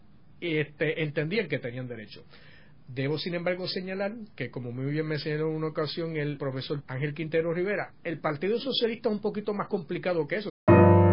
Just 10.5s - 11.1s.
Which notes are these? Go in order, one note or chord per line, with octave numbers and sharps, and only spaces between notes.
G2 F3 D#5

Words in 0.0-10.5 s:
este, entendían que tenían derecho. Debo, sin embargo, señalar que, como muy bien me señaló en una ocasión el profesor Ángel Quintero Rivera, el Partido Socialista es un poquito más complicado que eso.